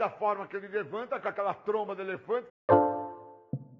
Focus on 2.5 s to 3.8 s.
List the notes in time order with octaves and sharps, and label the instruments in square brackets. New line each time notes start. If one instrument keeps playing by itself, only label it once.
[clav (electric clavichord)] D4 F4 A4 C5 D5